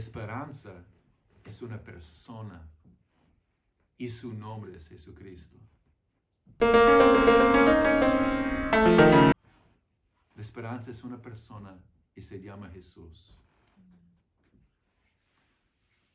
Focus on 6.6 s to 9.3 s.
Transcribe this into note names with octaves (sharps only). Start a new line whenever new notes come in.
A#3
A#3
C#4
C4
A#3
A#3
C4
C#4
D#4
C#4
C4
A3
F3
D#3
C#3